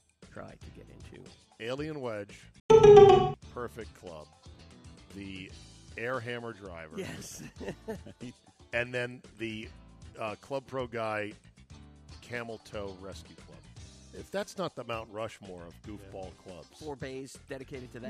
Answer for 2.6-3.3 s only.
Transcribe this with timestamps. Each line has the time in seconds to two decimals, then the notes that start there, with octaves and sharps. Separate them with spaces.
2.70 A4
2.84 G#4
2.97 G4
3.09 F#4